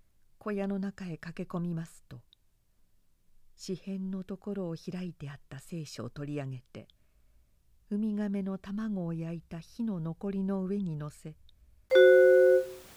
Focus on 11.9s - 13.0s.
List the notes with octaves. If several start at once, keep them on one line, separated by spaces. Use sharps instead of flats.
F#4 C5